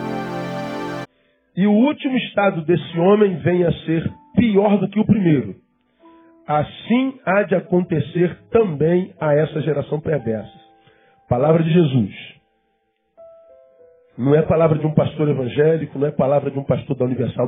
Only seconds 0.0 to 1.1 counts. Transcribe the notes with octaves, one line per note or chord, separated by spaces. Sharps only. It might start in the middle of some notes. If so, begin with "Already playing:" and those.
Already playing: C3 F3 A3 D4 G5
D5
G5